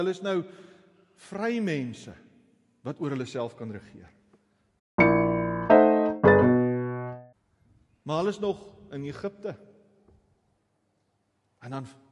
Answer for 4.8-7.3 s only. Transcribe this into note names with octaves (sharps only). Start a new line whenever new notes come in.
A#1 E4 C#7
A3 D#4 C5 D#5 E5 F#5
G1 G#4 B4 A6
B2